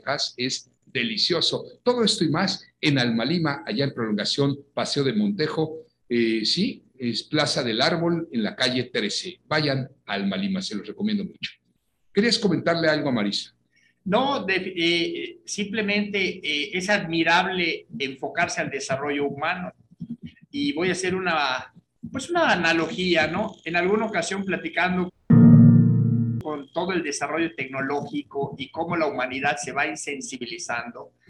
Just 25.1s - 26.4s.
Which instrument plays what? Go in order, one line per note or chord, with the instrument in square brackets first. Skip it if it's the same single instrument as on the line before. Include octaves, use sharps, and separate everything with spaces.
[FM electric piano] A#2 D3 D#3 F3 A3 A#3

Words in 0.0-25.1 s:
hash es delicioso. Todo esto y más en Alma Lima, allá en prolongación Paseo de Montejo. Eh, sí, es Plaza del Árbol en la calle 13. Vayan a Alma Lima, se los recomiendo mucho. ¿Querías comentarle algo a Marisa? No, eh, simplemente eh, es admirable enfocarse al desarrollo humano. Y voy a hacer una, pues una analogía, ¿no? En alguna ocasión platicando